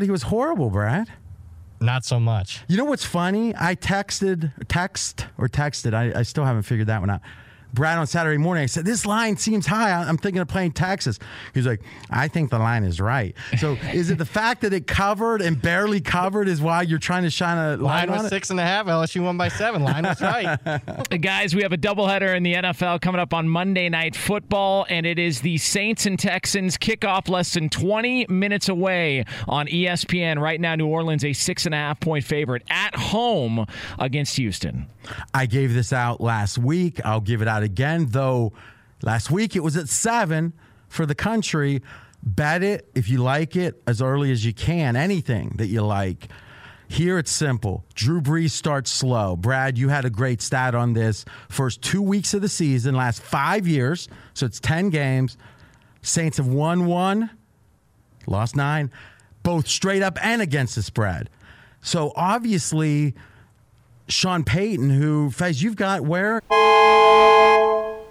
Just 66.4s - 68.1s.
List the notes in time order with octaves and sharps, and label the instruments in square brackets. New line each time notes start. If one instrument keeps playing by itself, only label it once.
[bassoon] A3 [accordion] G#5 C6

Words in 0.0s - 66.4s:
he was horrible, Brad. Not so much. You know what's funny? I texted, text or texted. I, I still haven't figured that one out. Brad on Saturday morning. I said, This line seems high. I'm thinking of playing Texas. He's like, I think the line is right. So is it the fact that it covered and barely covered is why you're trying to shine a line, line was on six and a half. LSU won by seven. Line was right. Guys, we have a doubleheader in the NFL coming up on Monday Night Football, and it is the Saints and Texans kickoff less than 20 minutes away on ESPN. Right now, New Orleans a six and a half point favorite at home against Houston. I gave this out last week. I'll give it out again, though last week it was at seven for the country. Bet it if you like it as early as you can, anything that you like. Here it's simple. Drew Brees starts slow. Brad, you had a great stat on this. First two weeks of the season, last five years, so it's 10 games. Saints have won one, lost nine, both straight up and against the spread. So obviously, Sean Payton, who Fez, you've got where